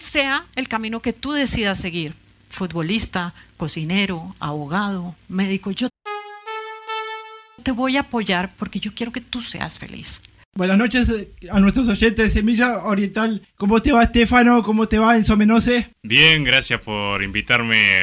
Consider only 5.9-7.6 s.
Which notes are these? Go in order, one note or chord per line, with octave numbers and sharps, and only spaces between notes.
G#4
A4
A4